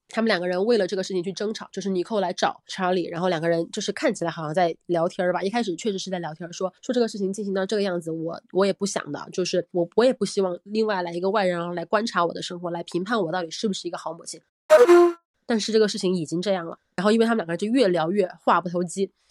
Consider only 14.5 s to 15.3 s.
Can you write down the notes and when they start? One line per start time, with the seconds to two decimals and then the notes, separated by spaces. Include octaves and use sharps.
14.70 D#5
14.78 B4
14.87 F4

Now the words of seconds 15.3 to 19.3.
但是这个事情已经这样了，然后因为他们两个人就越聊越话不投机，